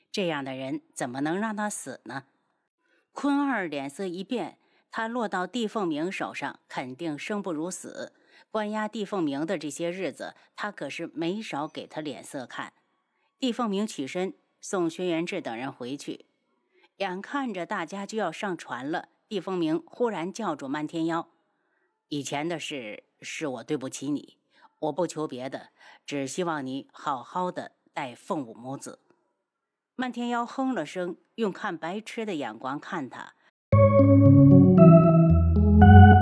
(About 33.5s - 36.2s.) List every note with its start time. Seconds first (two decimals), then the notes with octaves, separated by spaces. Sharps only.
33.72 G#2 C#5
33.99 C#4
34.26 C#3
34.51 F#3
34.78 E3 E5
35.04 E3
35.30 E2
35.56 G#3
35.82 F#2 F#5